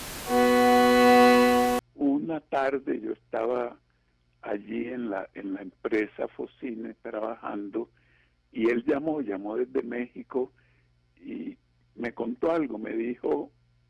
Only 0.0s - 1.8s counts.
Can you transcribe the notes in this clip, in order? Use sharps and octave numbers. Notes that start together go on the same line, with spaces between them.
B3 F#4